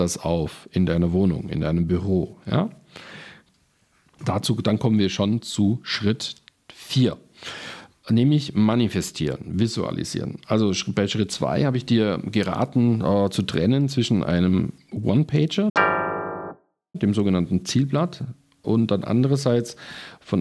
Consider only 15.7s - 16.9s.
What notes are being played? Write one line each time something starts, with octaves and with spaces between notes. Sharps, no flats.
G#1 F#2 F3 G3 A#4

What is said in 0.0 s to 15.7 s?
das auf in deiner Wohnung, in deinem Büro. Ja? Dazu, dann kommen wir schon zu Schritt 4 nämlich manifestieren, visualisieren. Also bei Schritt 2 habe ich dir geraten äh, zu trennen zwischen einem One-Pager,